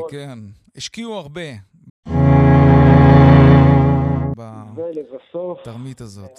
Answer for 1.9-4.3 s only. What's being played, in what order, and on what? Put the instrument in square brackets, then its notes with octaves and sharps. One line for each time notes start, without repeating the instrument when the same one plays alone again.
[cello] E2 C#3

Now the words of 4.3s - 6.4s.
ולבסוף, בתרמית הזאת.